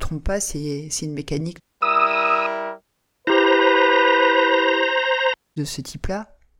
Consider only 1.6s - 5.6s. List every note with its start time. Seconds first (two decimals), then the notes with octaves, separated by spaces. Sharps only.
1.82 G3 E4 A#4 D#6 E6
3.27 E4 G4 B4 C5 A#5